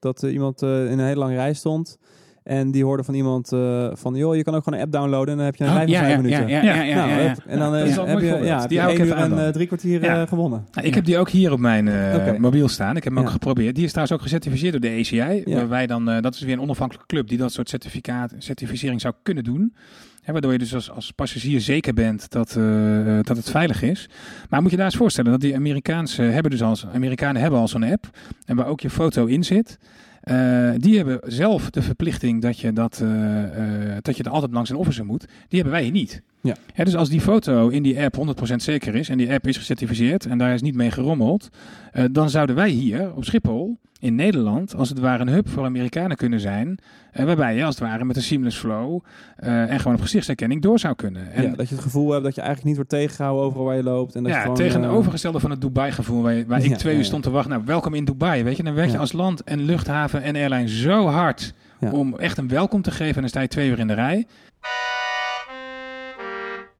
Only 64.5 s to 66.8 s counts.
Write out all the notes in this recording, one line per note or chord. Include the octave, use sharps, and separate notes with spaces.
B4 D5 D#5 F#5 A#5 B5
C4
G3 A#3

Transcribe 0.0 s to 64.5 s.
Dat eh, iemand in een hele lange rij stond. En die hoorde van iemand eh, van, joh, je kan ook gewoon een app downloaden en dan heb je een Oh, rij van ja, vijf ja, minuten. ja, ja, ja, ja, Nou, En dan eh, een heb je, ja, heb Die je even uur aan en eh, drie kwartier gewonnen. Nou, ik heb die ook hier op mijn mobiel staan. Ik heb hem ook geprobeerd. Die is trouwens ook gecertificeerd door de ACI. Waar wij dan, dat is weer een onafhankelijke club die dat soort certificaat, certificering zou kunnen doen. Hè, waardoor je dus als, als passagier zeker bent dat, dat het veilig is. Maar moet je daar eens voorstellen dat die Amerikaanse hebben dus al, Amerikanen hebben al zo'n app. En waar ook je foto in zit. Eh, die hebben zelf de verplichting dat je, dat, eh, eh, dat je er altijd langs een officer moet. Die hebben wij niet. Ja. Dus als die foto in die app 100% zeker is en die app is gecertificeerd en daar is niet mee gerommeld, eh, dan zouden wij hier op Schiphol in Nederland als het ware een hub voor Amerikanen kunnen zijn, eh, waarbij je als het ware met een seamless flow eh, en gewoon op gezichtsherkenning door zou kunnen. En, ja, dat je het gevoel hebt dat je eigenlijk niet wordt tegengehouden overal waar je loopt. En dat je ja, gewoon, tegenovergestelde van het Dubai-gevoel, waar, ik twee ja, uur stond te wachten. Nou, welkom in Dubai, weet je. Dan werk je als land en luchthaven en airline zo hard om echt een welkom te geven. En dan sta je twee uur in de rij.